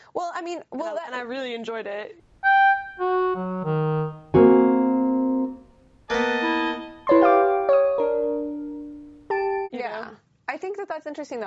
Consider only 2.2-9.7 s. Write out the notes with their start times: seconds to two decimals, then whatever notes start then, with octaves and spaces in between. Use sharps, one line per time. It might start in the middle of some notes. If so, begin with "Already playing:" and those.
2.44 G5
3.00 F#4
3.36 F#3
3.64 D#3
4.34 A#3 C4 F#4 G#5
6.10 A#3 B3 B4 D#5 A5
6.43 E4
7.07 E4 B4 C#5 A5 C6
7.21 G4 F5 G5 D6
7.69 C#5 D#6
7.98 D4 A#4
9.30 G4 A5 D7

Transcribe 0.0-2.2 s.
Well, I mean, well, and, I, that, and I really enjoyed it.